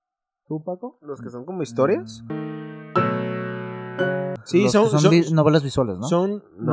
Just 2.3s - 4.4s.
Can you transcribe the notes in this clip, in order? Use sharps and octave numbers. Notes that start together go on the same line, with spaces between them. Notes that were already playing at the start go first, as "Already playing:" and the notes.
Already playing: D#3 A3 D#4
B2 F#3 A3 E6
C#3 F#3 C#4 F#6